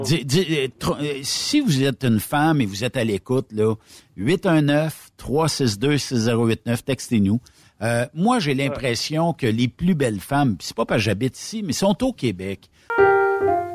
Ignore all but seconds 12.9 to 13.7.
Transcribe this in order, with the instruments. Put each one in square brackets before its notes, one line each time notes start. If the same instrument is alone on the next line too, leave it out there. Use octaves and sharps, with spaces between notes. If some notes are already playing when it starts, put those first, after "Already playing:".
Already playing: [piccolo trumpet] A#4
[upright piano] G4
G4
F4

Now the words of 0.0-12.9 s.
Euh, euh, si vous êtes une femme et vous êtes à l'écoute, là, 819-362-6089, textez-nous. Euh, moi, j'ai l'impression que les plus belles femmes, c'est pas parce que j'habite ici, mais sont au Québec.